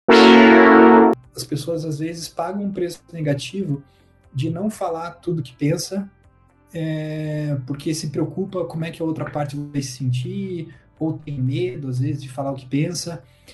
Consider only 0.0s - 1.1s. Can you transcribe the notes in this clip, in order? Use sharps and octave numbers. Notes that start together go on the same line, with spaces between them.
A#3 C#4 E4 F#4 A4 A#4